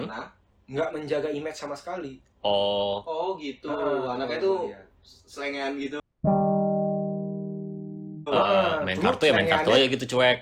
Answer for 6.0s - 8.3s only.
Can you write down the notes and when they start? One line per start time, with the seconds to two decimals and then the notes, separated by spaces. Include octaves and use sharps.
6.24 D#3 G3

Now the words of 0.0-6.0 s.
Karena nggak menjaga image sama sekali Oh, oh gitu. Ah, Anaknya tuh iya. Selengean gitu.